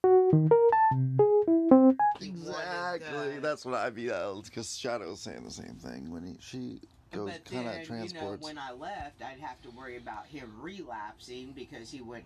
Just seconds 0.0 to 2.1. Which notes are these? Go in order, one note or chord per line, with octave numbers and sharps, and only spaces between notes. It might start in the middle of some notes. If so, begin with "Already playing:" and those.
F#4
D#3
A#4
A5
C3
G#4
E4
C4
G#5